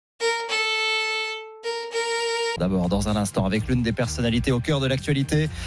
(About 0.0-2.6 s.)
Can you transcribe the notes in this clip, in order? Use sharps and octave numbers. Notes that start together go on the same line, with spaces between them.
A#4
A4
A#4
A#4